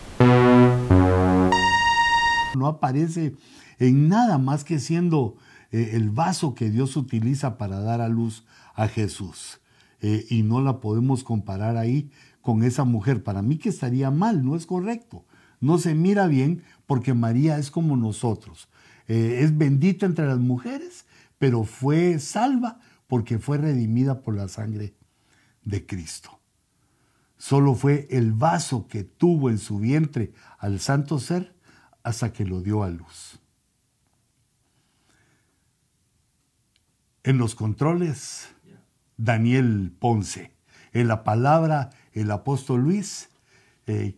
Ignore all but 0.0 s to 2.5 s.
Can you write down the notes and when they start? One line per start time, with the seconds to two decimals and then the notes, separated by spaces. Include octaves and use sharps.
0.20 B2
0.90 F#2
1.52 A#5